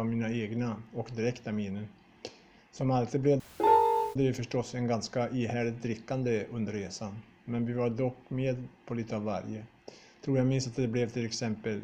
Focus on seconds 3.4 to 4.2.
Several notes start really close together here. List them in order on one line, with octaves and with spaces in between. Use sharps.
G#4 A5 A#4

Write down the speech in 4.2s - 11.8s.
det ju förstås en ganska ihärdigt drickande under resan, men vi var dock med på lite av varje. Tror jag minns att det blev till exempel